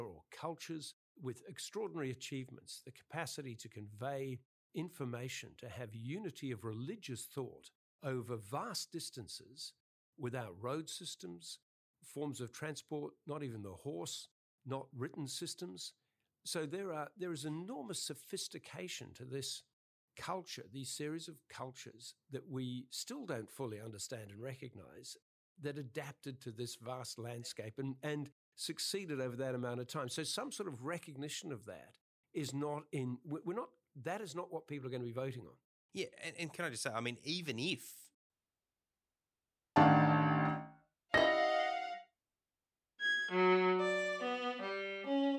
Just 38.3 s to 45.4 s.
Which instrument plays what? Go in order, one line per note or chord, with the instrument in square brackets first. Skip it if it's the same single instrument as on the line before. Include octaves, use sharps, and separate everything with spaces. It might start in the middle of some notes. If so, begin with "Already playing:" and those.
[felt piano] A1 D#3 D4 F5 F#5 A5
[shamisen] G3 E4 [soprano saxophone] D#5 [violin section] F5 F#5 [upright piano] A#6
[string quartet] G#6
F#3
D5
B3
G3
C#4